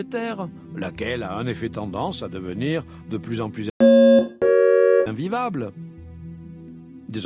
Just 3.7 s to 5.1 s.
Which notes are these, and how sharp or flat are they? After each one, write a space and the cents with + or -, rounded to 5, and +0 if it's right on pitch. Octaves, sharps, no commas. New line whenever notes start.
A#3 +0 F4 +30 C#5 -30
F#4 +35 A#4 +0 C#5 +0